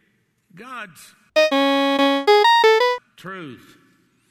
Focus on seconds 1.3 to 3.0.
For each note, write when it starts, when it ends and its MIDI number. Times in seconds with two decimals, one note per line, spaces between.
1.36 1.46 75
1.52 1.95 61
1.99 2.20 61
2.28 2.41 68
2.44 2.59 82
2.64 2.76 69
2.80 2.94 71